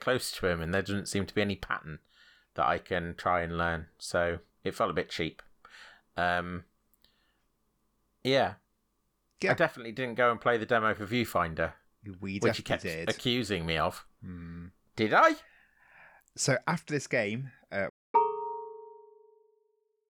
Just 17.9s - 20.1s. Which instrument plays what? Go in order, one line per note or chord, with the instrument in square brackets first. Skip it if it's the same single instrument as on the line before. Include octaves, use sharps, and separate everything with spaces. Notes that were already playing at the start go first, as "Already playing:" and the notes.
[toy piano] G#4 A4 A#5 C#6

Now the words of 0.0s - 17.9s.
close to him, and there doesn't seem to be any pattern that I can try and learn. So it felt a bit cheap. Um, yeah. Yeah. I definitely didn't go and play the demo for Viewfinder, We which he kept did. accusing me of. Did I? So after this game, uh,